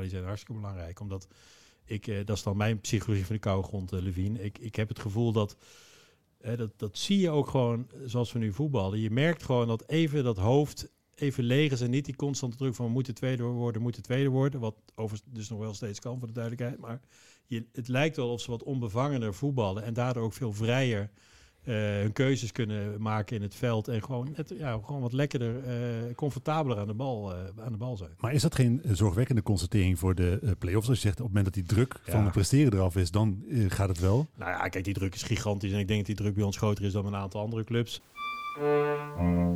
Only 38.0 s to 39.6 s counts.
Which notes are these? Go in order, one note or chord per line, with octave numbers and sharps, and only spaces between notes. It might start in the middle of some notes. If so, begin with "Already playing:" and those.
D6
D3
F2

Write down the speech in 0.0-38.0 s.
Die zijn hartstikke belangrijk. Omdat ik, dat is dan mijn psychologie van de koude grond, Levine. Ik, ik heb het gevoel dat dat, dat zie je ook gewoon zoals we nu voetballen. Je merkt gewoon dat even dat hoofd even leeg is en niet die constante druk van moeten tweede worden, moeten tweede worden. Wat overigens dus nog wel steeds kan voor de duidelijkheid. Maar je, het lijkt wel of ze wat onbevangener voetballen en daardoor ook veel vrijer hun keuzes kunnen maken in het veld. En gewoon, het, ja, gewoon wat lekkerder, uh, comfortabeler aan de, bal, uh, aan de bal zijn. Maar is dat geen zorgwekkende constatering voor de play-offs? Als je zegt op het moment dat die druk van het presteren eraf is, dan gaat het wel? Nou ja, kijk, die druk is gigantisch. En ik denk dat die druk bij ons groter is dan een aantal andere clubs.